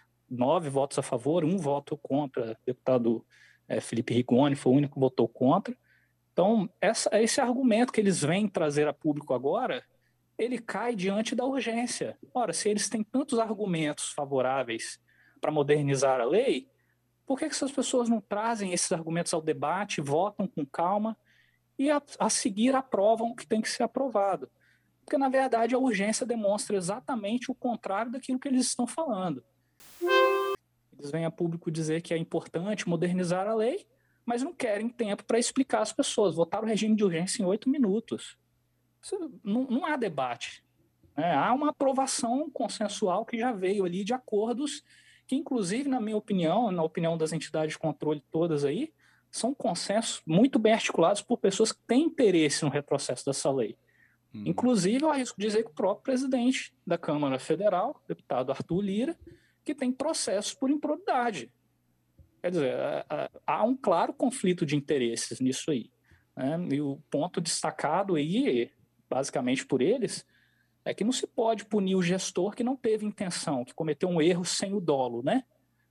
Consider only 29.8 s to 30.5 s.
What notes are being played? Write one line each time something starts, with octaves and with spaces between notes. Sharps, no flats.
F4
G4 C5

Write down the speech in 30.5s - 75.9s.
Eles vêm a público dizer que é importante modernizar a lei, mas não querem tempo para explicar às pessoas. Votaram o regime de urgência em oito minutos. não, não há debate. Né? Há uma aprovação consensual que já veio ali de acordos que, inclusive, na minha opinião, na opinião das entidades de controle todas aí, são consensos muito bem articulados por pessoas que têm interesse no retrocesso dessa lei. Hum. Inclusive, eu arrisco dizer que o próprio presidente da Câmara Federal, deputado Arthur Lira, que tem processos por improbidade. Quer dizer, há um claro conflito de interesses nisso aí. Né? E o ponto destacado aí, basicamente por eles, é que não se pode punir o gestor que não teve intenção, que cometeu um erro sem o dolo, né?